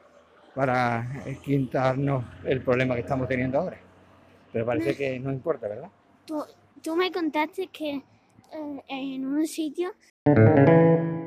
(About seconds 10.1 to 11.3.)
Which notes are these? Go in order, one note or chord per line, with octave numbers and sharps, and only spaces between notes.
D3
A2
D#3
C#3
E3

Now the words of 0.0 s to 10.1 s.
para quitarnos el problema que estamos teniendo ahora. Pero parece que no importa, ¿verdad? Tú, tú me contaste que eh, en un sitio